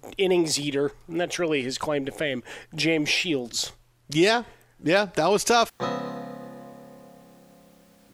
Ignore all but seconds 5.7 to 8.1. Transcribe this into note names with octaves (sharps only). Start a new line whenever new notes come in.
C#2 F3 B3 D#5 E5 D#6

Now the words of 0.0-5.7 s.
innings eater, and that's really his claim to fame, James Shields. Yeah, yeah, that was tough.